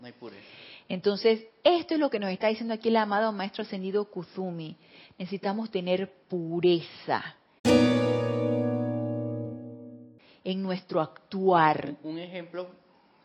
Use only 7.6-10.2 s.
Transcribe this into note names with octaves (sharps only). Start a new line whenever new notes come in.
A#2 B3 D#4 A#4 C#5 D5